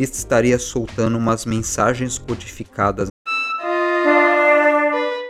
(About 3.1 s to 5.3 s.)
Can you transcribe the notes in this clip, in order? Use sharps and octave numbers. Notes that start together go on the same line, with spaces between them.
E6
F4 D#5
D4
B4